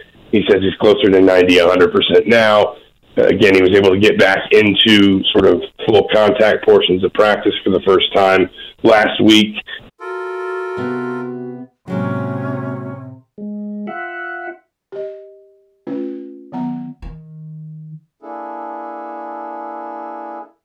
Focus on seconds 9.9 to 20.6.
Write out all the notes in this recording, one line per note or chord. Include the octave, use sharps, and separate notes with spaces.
F4 F#4 A4 A#4
C3 B3
A2 C3 F#3 G#3 A#3 C#4 F#5
G#3
F4 E5 F#5
G4 D#5
A3 C#4 F4 B4
D#3 F#3 B3 F#5 A#5
D#3
A#3 D4 E4 G#4 A4